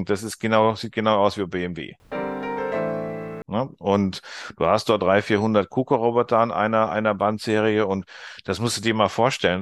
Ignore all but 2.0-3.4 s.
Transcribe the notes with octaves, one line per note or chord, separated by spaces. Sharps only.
D3 G3 C4 A#4 D5
A#4
A4 C5
A2 E3 A3 D4 C5 E5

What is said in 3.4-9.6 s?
Ne? Und du hast dort drei, vierhundert KUKA-Roboter an einer, einer Bandserie und das musst du dir mal vorstellen.